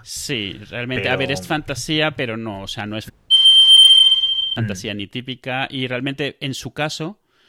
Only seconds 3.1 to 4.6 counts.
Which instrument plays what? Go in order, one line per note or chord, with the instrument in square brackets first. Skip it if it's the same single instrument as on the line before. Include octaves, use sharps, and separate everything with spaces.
[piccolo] G7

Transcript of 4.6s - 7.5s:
fantasía ni típica y realmente en su caso